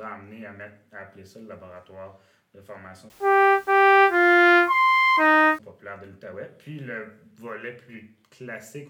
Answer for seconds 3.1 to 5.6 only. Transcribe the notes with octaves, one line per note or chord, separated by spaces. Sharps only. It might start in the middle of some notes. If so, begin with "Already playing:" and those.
G4
G4
F4
C6
D#4